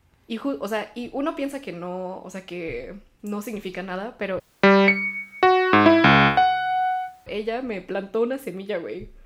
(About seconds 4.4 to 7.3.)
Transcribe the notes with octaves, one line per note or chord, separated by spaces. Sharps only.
G3
C#7
F#4
G#2
E4
C#2
F#5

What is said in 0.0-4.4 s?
Y, o sea, y uno piensa que no, o sea, que no significa nada, pero